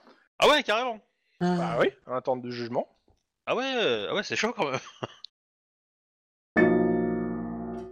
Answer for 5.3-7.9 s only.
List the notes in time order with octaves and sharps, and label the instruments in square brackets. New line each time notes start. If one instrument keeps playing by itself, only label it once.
[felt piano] B1 F3 A#3 D#5 A6 C#7